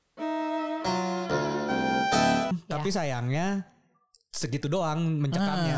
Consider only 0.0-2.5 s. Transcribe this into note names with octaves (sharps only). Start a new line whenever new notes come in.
D#4 E5
F#3 F4
D2
C2 G5
D1 A4 B4 D#5 E5 F#5